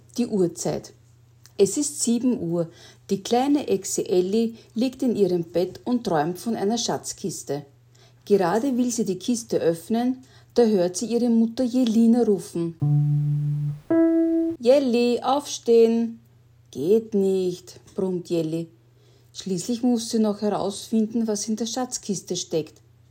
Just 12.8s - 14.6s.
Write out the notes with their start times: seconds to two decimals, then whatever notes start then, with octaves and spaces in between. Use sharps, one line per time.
12.82 D3
13.91 E4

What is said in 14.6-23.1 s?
Jelli, aufstehen! Geht nicht, brummt Jelli. Schließlich muss sie noch herausfinden, was in der Schatzkiste steckt.